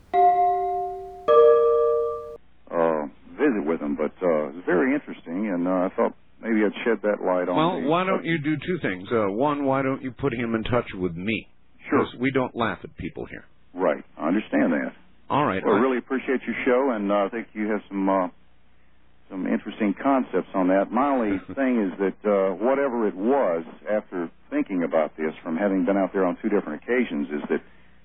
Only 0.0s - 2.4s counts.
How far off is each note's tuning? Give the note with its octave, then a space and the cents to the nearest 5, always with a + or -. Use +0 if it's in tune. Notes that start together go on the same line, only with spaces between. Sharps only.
G4 -35 F5 +30
A#4 +0 D5 +35 D6 +0